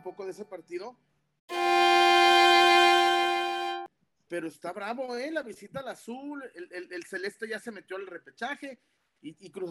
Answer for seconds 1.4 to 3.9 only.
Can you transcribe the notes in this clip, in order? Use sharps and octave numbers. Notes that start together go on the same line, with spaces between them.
F4 G5